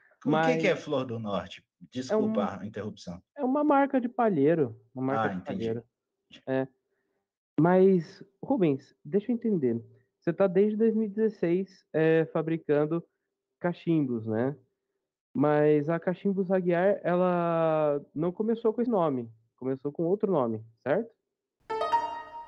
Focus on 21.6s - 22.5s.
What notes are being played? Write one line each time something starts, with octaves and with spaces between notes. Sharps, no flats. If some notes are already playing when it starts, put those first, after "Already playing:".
A4
D#5
A#5